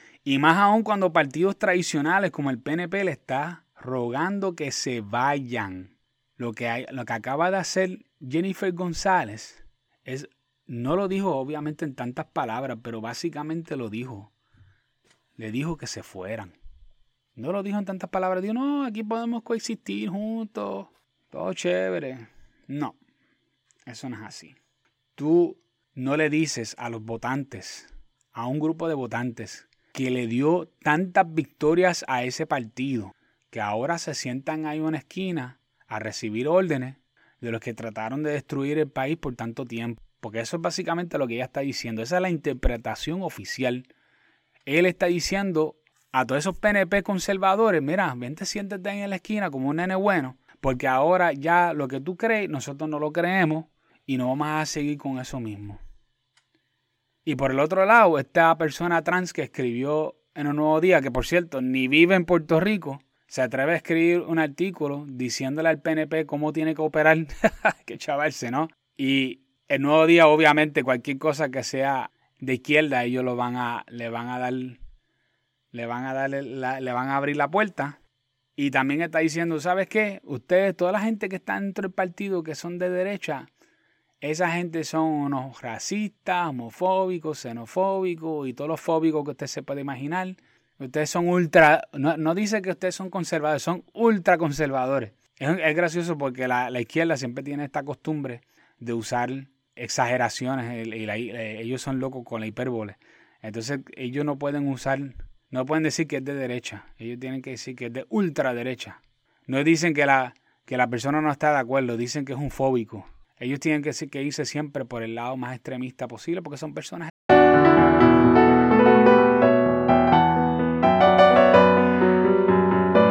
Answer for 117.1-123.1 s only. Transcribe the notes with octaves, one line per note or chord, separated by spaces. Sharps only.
E2 D4 F#4
D3
E4
E2
B2 E4
B2
F#4 A4
B2
A3 A4
B4
F#4 A4
A3
G4 B4
A3
B2 C#5 E5
E2
E2 E5 G5
G5
E3 F#5 A5
B3
B3
F#2 E5 G5
D5 F#5
F#3
D5 F#5
B3
C#5 E5
F#2 B4 D5
B3
F#3
G3
F#2
F#2
A2 B4 D5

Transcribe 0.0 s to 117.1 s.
y más aún cuando partidos tradicionales como el PNP le está rogando que se vayan. Lo que, hay, lo que acaba de hacer Jennifer González es, no lo dijo obviamente en tantas palabras, pero básicamente lo dijo. Le dijo que se fueran. No lo dijo en tantas palabras, dijo, no, aquí podemos coexistir juntos, todo chévere. No, eso no es así. Tú no le dices a los votantes, a un grupo de votantes, que le dio tantas victorias a ese partido, que ahora se sientan ahí en una esquina a recibir órdenes de los que trataron de destruir el país por tanto tiempo. Porque eso es básicamente lo que ella está diciendo. Esa es la interpretación oficial. Él está diciendo a todos esos PNP conservadores, mira, vente siéntate ahí en la esquina como un nene bueno, porque ahora ya lo que tú crees, nosotros no lo creemos y no vamos a seguir con eso mismo. Y por el otro lado, esta persona trans que escribió en un nuevo día, que por cierto ni vive en Puerto Rico, se atreve a escribir un artículo diciéndole al PNP cómo tiene que operar. que chavarse, ¿no? Y el nuevo día, obviamente, cualquier cosa que sea de izquierda, ellos lo van a, le van a dar, le van a dar, le van a abrir la puerta. Y también está diciendo, ¿sabes qué? Ustedes, toda la gente que está dentro del partido que son de derecha, esa gente son unos racistas, homofóbicos, xenofóbicos y todos los fóbicos que usted se puede imaginar. Ustedes son ultra, no, dice que ustedes son conservadores, son ultra conservadores. Es, gracioso porque la, izquierda siempre tiene esta costumbre de usar exageraciones y, ellos son locos con la hipérbole. Entonces ellos no pueden usar, no pueden decir que es de derecha, ellos tienen que decir que es de ultraderecha. No dicen que la, que la persona no está de acuerdo, dicen que es un fóbico. Ellos tienen que, que irse siempre por el lado más extremista posible porque son personas